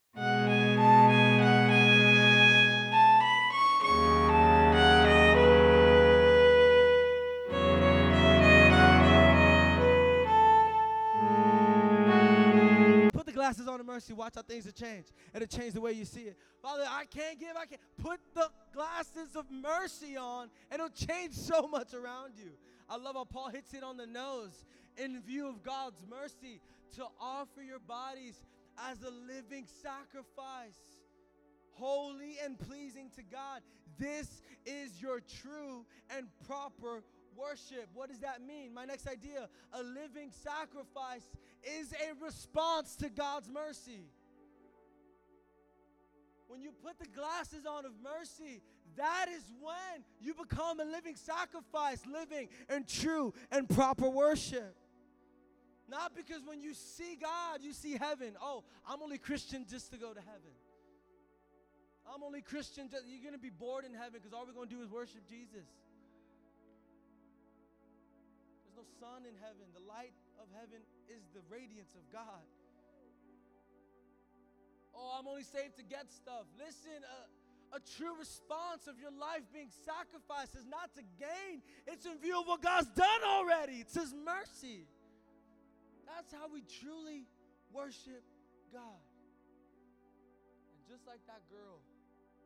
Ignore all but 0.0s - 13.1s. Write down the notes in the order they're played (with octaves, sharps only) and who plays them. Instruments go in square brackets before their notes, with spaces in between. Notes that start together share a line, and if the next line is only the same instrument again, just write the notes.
[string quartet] B2 G#3 F#5
G#5
A5
G#5
F#5
G#5
A5
B5
C#6
D#2 C#3 F#3 C#6
A5
F#5
D#5
B4
E2 C#3 F#3 C#5
C#5
E5
D#5
F#5
E5
D#5
B4
A4
A4
A2 G#3
F#4
G#4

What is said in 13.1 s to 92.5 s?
Put the glasses on the mercy. Watch how things will change. It'll change the way you see it. Father, I can't give. I can't. Put the glasses of mercy on, and it'll change so much around you. I love how Paul hits it on the nose in view of God's mercy to offer your bodies as a living sacrifice, holy and pleasing to God. This is your true and proper worship. What does that mean? My next idea a living sacrifice is a response to God's mercy. When you put the glasses on of mercy, that is when you become a living sacrifice, living and true and proper worship. Not because when you see God, you see heaven. Oh, I'm only Christian just to go to heaven. I'm only Christian. Just, you're going to be bored in heaven because all we're going to do is worship Jesus no sun in heaven. The light of heaven is the radiance of God. Oh, I'm only saved to get stuff. Listen, a, a true response of your life being sacrificed is not to gain, it's in view of what God's done already. It's His mercy. That's how we truly worship God. And just like that girl